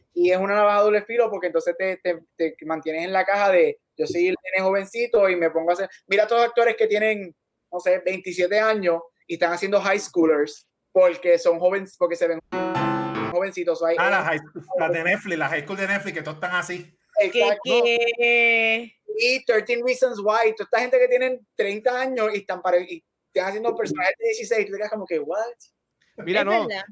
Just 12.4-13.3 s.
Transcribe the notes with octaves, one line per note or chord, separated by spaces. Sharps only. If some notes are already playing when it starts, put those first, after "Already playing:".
E3 F#3
C#2 E3 C4 A5 E6
A2 C3 D#3